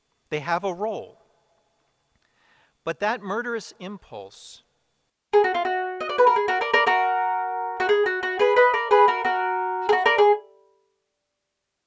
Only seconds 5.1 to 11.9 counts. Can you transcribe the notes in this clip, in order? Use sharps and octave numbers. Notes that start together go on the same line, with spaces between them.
G#4
F#4
F4
F#4
D#5
D5
B4
A#4
G#4
F#4 A#4
A#4 D5
A#4 D5
F#4 A#4
F#4
G#4
F#4
F#4
G#4 B4
B4 D#5
A#4 D5
G#4 B4
F#4 A#4
F#4 A#4
G#4
F#4
A#4 D5
G#4